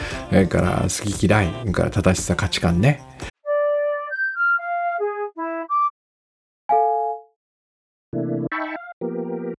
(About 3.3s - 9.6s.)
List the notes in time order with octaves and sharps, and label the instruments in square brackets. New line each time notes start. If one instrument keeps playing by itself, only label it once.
[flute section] D5
G6
F6
F5
G#4
E4
D6
[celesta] A4 F5 G#5
[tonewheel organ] C3 E3 A3 A#3 D4 E4
D#4 E5 G5 A5 B5 C#6
F5
F3 A#3 B3 G4 A#4